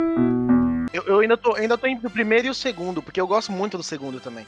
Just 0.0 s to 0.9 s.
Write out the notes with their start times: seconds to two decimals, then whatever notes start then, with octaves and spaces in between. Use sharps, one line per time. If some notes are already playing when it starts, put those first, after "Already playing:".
Already playing: E4
0.16 B2
0.49 E2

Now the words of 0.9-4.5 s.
Eu, eu, ainda, tô, ainda tô entre o primeiro e o segundo, porque eu gosto muito do segundo também.